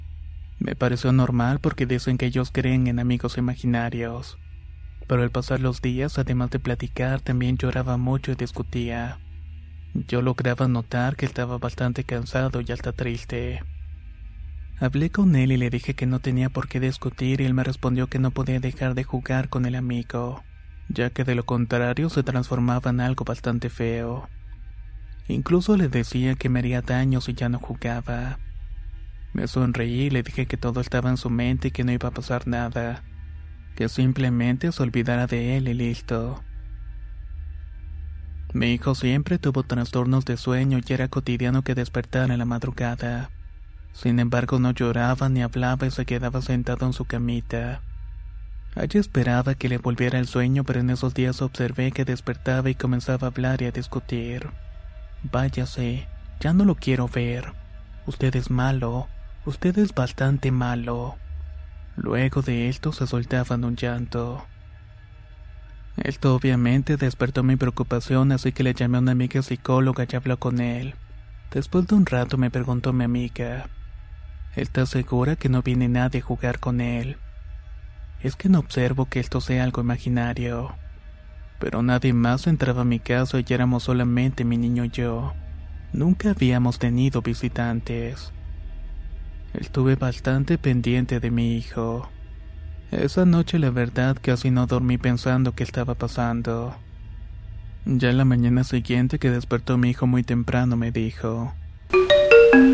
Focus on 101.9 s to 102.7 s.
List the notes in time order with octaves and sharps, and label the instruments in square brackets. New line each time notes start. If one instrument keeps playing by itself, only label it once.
[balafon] F#4
D5
A#4
C4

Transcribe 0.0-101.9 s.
Me pareció normal porque dicen que ellos creen en amigos imaginarios pero al pasar los días, además de platicar, también lloraba mucho y discutía. Yo lograba notar que estaba bastante cansado y hasta triste. Hablé con él y le dije que no tenía por qué discutir y él me respondió que no podía dejar de jugar con el amigo, ya que de lo contrario se transformaba en algo bastante feo. Incluso le decía que me haría daño si ya no jugaba. Me sonreí y le dije que todo estaba en su mente y que no iba a pasar nada que simplemente se olvidara de él y listo. Mi hijo siempre tuvo trastornos de sueño y era cotidiano que despertara en la madrugada. Sin embargo, no lloraba ni hablaba y se quedaba sentado en su camita. Allí esperaba que le volviera el sueño, pero en esos días observé que despertaba y comenzaba a hablar y a discutir. Váyase, ya no lo quiero ver. Usted es malo, usted es bastante malo. Luego de esto se soltaban un llanto. Esto obviamente despertó mi preocupación, así que le llamé a una amiga psicóloga y habló con él. Después de un rato me preguntó mi amiga, ¿estás segura que no viene nadie a jugar con él? Es que no observo que esto sea algo imaginario. Pero nadie más entraba a mi casa y éramos solamente mi niño y yo. Nunca habíamos tenido visitantes. Estuve bastante pendiente de mi hijo. Esa noche la verdad casi no dormí pensando qué estaba pasando. Ya la mañana siguiente que despertó mi hijo muy temprano me dijo,